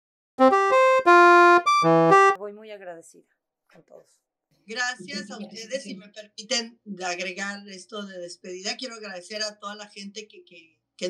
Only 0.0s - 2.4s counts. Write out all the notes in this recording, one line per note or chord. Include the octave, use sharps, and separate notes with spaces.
C4
G4
C5
F4
D6
E3
G4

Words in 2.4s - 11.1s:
voy muy agradecida con todos. Gracias a ustedes. Si me permiten agregar esto de despedida, quiero agradecer a toda la gente que, que, que,